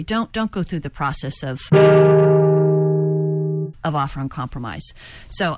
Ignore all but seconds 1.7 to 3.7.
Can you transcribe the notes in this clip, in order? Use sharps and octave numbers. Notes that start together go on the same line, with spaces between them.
D#3 G4 G#4 D#5